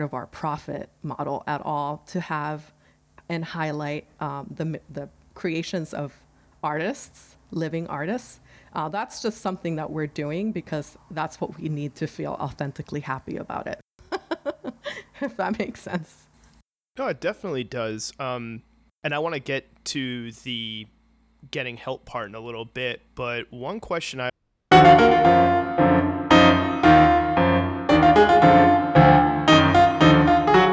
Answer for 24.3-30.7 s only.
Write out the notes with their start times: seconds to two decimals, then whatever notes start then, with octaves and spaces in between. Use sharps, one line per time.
24.71 D#2 D3 F3 F#4 F#5
24.85 F4 F5
24.98 A#3 A#4
25.11 F4
25.24 F#2 F3 F4
25.78 F#2 D3 F3
26.30 F#2 F3 D#4
26.83 D#2 D#3 F4
27.37 F#2 F3
27.89 D#2 D#3 D4 D5
28.02 F4 F5
28.16 G#3 G#4
28.29 F4
28.42 F#2 D3 F3 F4
28.95 D2 D3 F3
29.48 F#2 D#3 D#4
29.74 F4
30.01 D#2 D3 F3 D#4
30.27 F4
30.47 G#4
30.54 F#3 F#4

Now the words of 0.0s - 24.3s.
of our profit model at all to have and highlight um, the the creations of artists, living artists. Uh, that's just something that we're doing because that's what we need to feel authentically happy about it. if that makes sense. No, it definitely does. Um, and I want to get to the getting help part in a little bit, but one question I